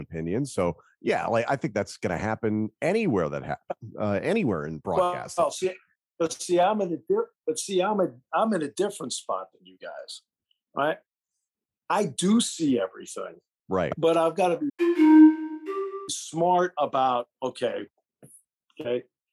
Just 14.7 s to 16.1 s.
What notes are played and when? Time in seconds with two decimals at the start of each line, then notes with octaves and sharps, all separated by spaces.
14.79 F4
14.97 D#4
15.67 G4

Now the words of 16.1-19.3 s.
smart about okay, okay